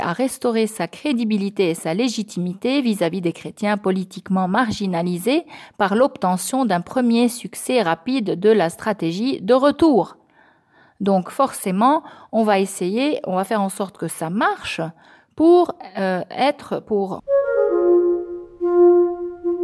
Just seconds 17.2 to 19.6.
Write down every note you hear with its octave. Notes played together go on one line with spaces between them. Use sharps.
C#5
A#4
G#4
F4
F4
F4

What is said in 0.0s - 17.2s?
à restaurer sa crédibilité et sa légitimité vis-à-vis des chrétiens politiquement marginalisés par l'obtention d'un premier succès rapide de la stratégie de retour. Donc forcément, on va essayer, on va faire en sorte que ça marche pour euh, être, pour